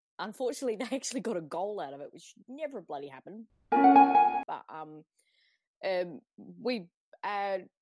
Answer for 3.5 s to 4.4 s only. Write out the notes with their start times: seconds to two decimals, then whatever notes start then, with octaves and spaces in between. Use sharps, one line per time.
3.72 C#4 F4 A#4 G#5
3.84 F#5
3.96 G#5
4.15 G#5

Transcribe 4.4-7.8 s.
But um, um, we uh,